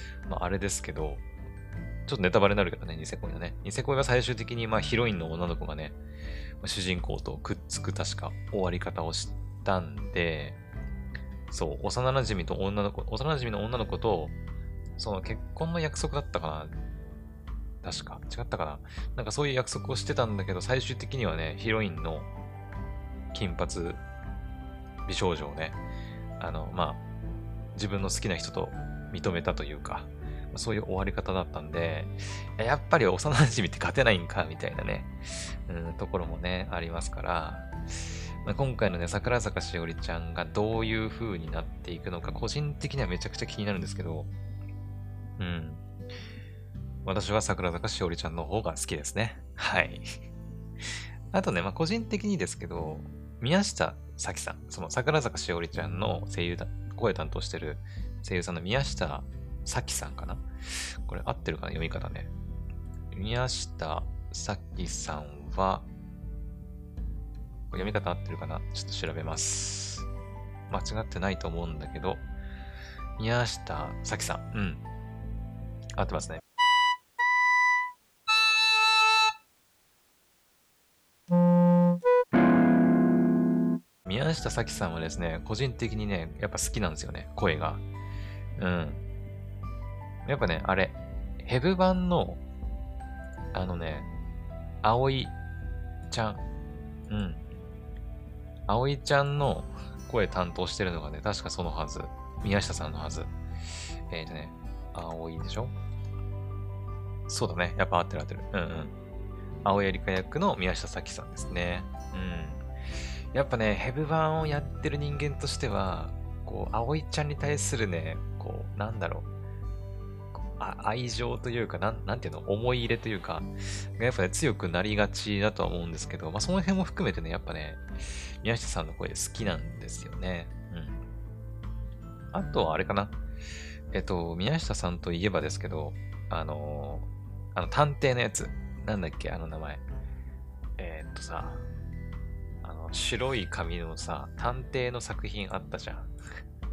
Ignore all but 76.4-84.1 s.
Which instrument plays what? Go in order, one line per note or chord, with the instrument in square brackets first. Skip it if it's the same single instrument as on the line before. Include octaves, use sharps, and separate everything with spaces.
[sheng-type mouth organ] B5
[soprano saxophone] B5
[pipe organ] A5 E6
[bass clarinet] F3
B4
[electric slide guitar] F3 G#3 B3 C#4 E4 F4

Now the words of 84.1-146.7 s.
宮下咲さんはですね、個人的にね、やっぱ好きなんですよね、声が。うん。やっぱね、あれ、ヘブ版の、あのね、葵ちゃん。うん。葵ちゃんの声担当してるのがね、確かそのはず。宮下さんのはず。えっ、ー、とね、葵でしょ？そうだね。やっぱ合ってる合ってる。うんうん。青柳香役の宮下咲さんですね。うん。やっぱね、ヘブ版をやってる人間としては、こう、葵ちゃんに対するね、こう、なんだろう。あ愛情というか、なん、なんていうの思い入れというか、やっぱね、強くなりがちだとは思うんですけど、まあ、その辺も含めてね、やっぱね、宮下さんの声好きなんですよね。うん。あとはあれかな。えっと、宮下さんといえばですけど、あのー、あの、探偵のやつ。なんだっけ、あの名前。えー、っとさ、あの白い紙のさ、探偵の作品あったじゃん。